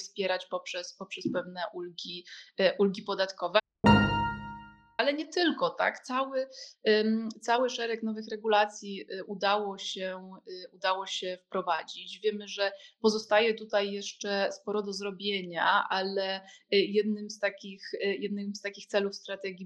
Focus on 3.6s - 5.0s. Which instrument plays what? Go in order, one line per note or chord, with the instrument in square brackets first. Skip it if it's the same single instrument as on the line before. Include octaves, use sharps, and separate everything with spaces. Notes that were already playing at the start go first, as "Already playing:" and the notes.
[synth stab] G#1 C#2 G#2 A#5 F6